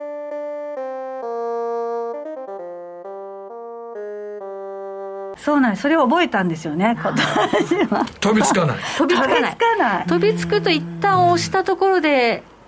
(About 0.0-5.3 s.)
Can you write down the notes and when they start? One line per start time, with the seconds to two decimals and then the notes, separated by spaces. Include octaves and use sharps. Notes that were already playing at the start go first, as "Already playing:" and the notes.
Already playing: D4
0.31 D4
0.77 C4
1.22 A#3
2.13 D4
2.25 D#4
2.36 C4
2.47 G3
2.59 F3
3.04 G3
3.50 A#3
3.95 G#3
4.41 G3